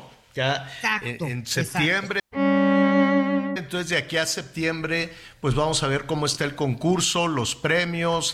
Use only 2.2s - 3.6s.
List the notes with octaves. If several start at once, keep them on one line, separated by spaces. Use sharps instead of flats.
G3 C#4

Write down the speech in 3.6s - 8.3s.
exacto. entonces de aquí a septiembre, pues vamos a ver cómo está el concurso, los premios,